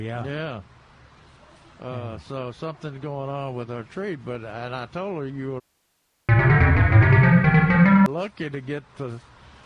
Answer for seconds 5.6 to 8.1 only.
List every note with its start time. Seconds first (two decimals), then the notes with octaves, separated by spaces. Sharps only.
6.29 A#2
6.39 C3
6.50 D3
6.60 F2
6.76 G2
6.92 A2
7.02 C3
7.12 C3
7.23 F3
7.44 D#3
7.54 D#3
7.70 F3
7.85 G3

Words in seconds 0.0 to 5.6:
Yeah. Yeah. Uh, so something's going on with our tree, but and I told her you were